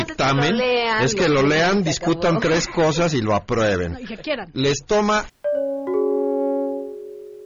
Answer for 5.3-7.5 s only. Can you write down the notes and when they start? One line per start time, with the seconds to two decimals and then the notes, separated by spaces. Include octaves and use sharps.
5.44 D5
5.54 C#4 C#5
5.87 F#4
5.94 G#4